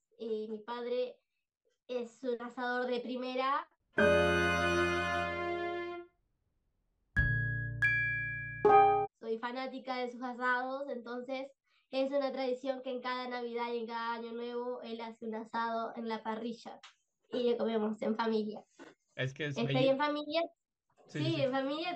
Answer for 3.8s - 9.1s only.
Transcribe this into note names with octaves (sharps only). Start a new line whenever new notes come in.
F2 G#3 F4 D5 D#6 F#6 G6
A#1 D3 G#6
G#6 D7
G#4 G5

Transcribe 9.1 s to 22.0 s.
soy fanática de sus asados, entonces es una tradición que en cada Navidad y en cada Año Nuevo él hace un asado en la parrilla y le comemos en familia. Es que es Estoy bello. en familia Sí, sí, Sí, sí. en familia